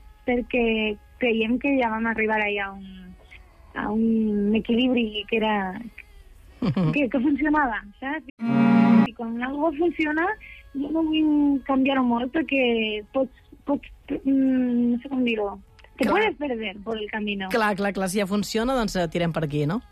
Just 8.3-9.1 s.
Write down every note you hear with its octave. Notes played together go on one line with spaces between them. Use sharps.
C#3 G3 A#3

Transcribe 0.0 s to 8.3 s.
perquè creiem que ja vam arribar allà a un, a un equilibri que era que, que funcionava, saps?